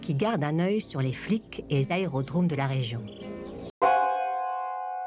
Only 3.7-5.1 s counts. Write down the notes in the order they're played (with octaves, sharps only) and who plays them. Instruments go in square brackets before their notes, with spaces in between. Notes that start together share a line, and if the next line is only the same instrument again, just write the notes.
[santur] C5 F#5 G#5 C#6